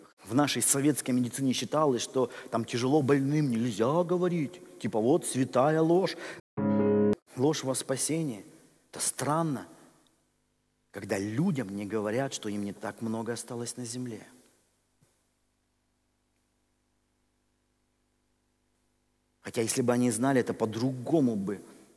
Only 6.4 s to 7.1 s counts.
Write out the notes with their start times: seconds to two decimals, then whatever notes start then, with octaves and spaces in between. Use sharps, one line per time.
6.57 G#2 C#3
6.79 G#3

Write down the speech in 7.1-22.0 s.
ложь во спасение. Это странно, когда людям не говорят, что им не так много осталось на земле. Хотя если бы они знали, это по-другому бы